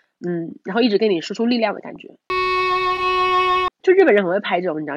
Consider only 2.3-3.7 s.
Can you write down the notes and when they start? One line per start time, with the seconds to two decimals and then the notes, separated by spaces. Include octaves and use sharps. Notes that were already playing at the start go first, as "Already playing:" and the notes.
Already playing: F#4
2.99 F#4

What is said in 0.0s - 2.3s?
嗯，然后一直给你输出力量的感觉。